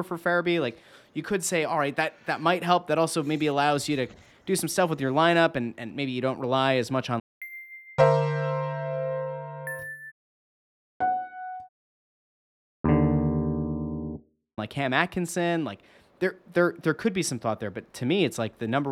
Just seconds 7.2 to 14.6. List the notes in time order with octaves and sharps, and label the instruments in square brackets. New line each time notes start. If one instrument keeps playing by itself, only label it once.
[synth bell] C7
[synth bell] D3 [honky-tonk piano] A#4 C5 E5
[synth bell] A6
[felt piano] F#5
[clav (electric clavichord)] D#2 D3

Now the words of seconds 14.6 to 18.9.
like Cam Atkinson. Like there there there could be some thought there, but to me, it's like the number